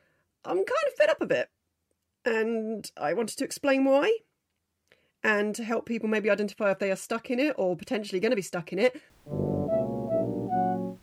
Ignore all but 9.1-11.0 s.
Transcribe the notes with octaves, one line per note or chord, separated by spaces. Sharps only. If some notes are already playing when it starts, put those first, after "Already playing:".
G1 F#2 D3
C#2 B2 A#3 C#4 E5
B1 A#2 G3 A#3 D4 E5
A#2 F#3 C#4 F#5